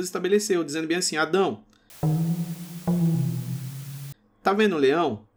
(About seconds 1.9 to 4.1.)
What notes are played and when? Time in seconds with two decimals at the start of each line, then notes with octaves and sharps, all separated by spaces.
2.03 D#3
2.17 E3
2.30 F3
2.87 F3
3.01 E3
3.15 C3
3.29 B2
3.50 C3
3.71 C#3